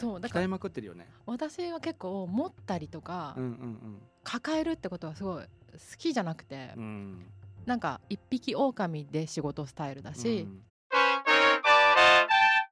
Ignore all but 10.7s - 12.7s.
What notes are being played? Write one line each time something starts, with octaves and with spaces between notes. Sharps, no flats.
C#4 B4 C5
C4 C#4 D#4 A#4 C#5
G4 B4 D5 A5 D6
A3 F4 C5 D#5 F#5 A5
G5 A5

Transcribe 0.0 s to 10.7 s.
そうだから。鍛えまくってるよね。私は結構持ったりとかうんうん抱えるってことはすごい好きじゃなくてうん。うんなんか一匹狼で仕事スタイルだし、うん。